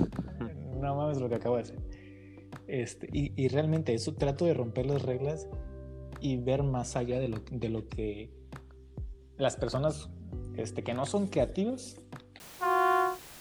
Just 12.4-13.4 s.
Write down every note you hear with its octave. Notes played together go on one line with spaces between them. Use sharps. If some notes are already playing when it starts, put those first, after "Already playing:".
F4 F#4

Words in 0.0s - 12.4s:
no mames lo que acabo de hacer. Este, y, realmente eso, trato de romper las reglas y ver más allá de lo, de lo que las personas este, que no son creativas